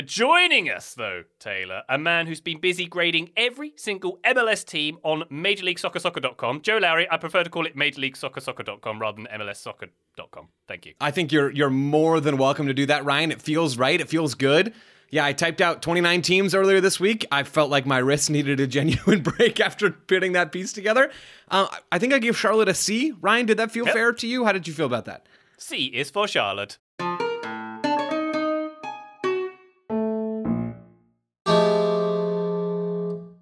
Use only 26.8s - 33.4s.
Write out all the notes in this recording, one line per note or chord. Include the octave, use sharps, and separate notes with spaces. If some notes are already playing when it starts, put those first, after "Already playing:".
F3
A#4
A2
D4
C#5
D#4
D#4
G#5
F#4
A3
A#1
F3 G#3 A3 G4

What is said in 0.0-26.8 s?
Joining us though, Taylor, a man who's been busy grading every single MLS team on Major League Soccer Soccer.com. Joe Lowry, I prefer to call it Major League Soccer Soccer.com rather than MLS Soccer.com. Thank you. I think you're you're more than welcome to do that, Ryan. It feels right. It feels good. Yeah, I typed out 29 teams earlier this week. I felt like my wrist needed a genuine break after putting that piece together. Uh, I think I gave Charlotte a C. Ryan, did that feel Yep. fair to you? How did you feel about that? C is for Charlotte.